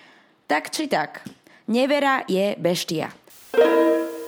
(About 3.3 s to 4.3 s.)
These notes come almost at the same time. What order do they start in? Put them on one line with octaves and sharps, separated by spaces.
C5 A#4 D#5 E4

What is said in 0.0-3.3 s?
Tak či tak, nevera je beštia.